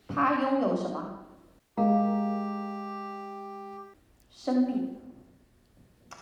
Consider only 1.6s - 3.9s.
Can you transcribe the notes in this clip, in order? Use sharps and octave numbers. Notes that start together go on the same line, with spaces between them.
G#3 G4 A#4 F5 A#5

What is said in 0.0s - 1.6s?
他拥有什么？